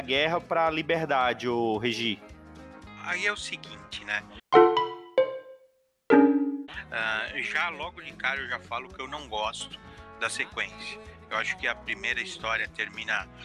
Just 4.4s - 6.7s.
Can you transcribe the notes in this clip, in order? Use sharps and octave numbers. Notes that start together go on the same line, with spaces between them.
F4 A4 F#5 C6
B5
C5
C#4 D4 G#4 A#4